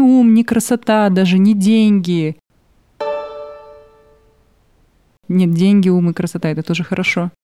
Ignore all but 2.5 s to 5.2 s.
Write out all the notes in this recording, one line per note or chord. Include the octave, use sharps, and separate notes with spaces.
A4 D5